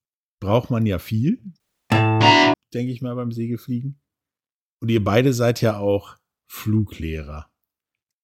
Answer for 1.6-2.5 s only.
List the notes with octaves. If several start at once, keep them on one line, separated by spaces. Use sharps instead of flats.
A2 A5
B2 D4 E4 F#4 A#5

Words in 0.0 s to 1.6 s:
braucht man ja viel,